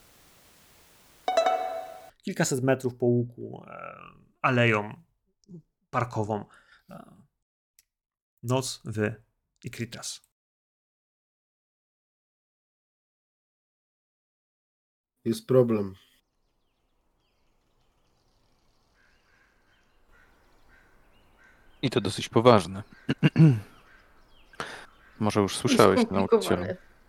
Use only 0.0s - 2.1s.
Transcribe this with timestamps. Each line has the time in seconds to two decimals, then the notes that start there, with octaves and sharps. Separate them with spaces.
1.28 F#5
1.37 E5
1.46 F#5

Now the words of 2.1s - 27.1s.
Kilkaset metrów po łuku, e, aleją parkową. E, noc, wy i Kritas. Jest problem. I to dosyć poważne. Może już słyszałeś nauczycielu.